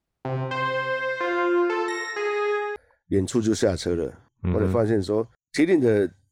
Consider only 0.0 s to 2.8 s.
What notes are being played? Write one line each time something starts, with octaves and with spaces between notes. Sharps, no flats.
C3
C5
F4
A4
A#6
G#4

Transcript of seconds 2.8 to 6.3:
远处就下车了？后来发现说，提领的